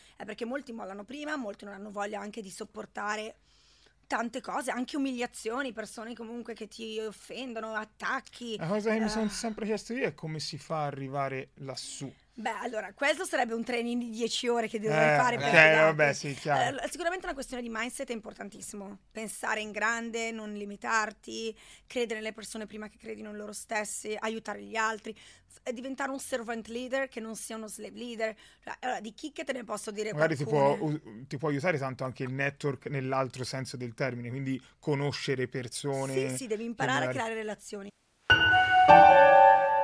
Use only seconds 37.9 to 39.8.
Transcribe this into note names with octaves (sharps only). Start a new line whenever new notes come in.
F#6 F7
F#5
D5 G5 A5
C#5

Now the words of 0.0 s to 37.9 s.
È perché molti mollano prima, molti non hanno voglia anche di sopportare tante cose, anche umiliazioni, persone comunque che ti offendono, attacchi. La cosa che mi sono Eh, sempre chiesto io è come si fa a arrivare lassù. Beh, allora, questo sarebbe un training di 10 ore che dovrei Eh, fare per ok, arrivarti. vabbè, sì, chiaro. Allora, sicuramente una questione di mindset è importantissimo. Pensare in grande, non limitarti, credere nelle persone prima che credino in loro stessi, aiutare gli altri, f- e diventare un servant leader che non sia uno slave leader. Cioè, Allora, di chicche te ne posso dire Magari ti può, ti può aiutare tanto anche il network nell'altro senso del termine, quindi conoscere persone. Sì, sì, devi imparare magari- a creare relazioni.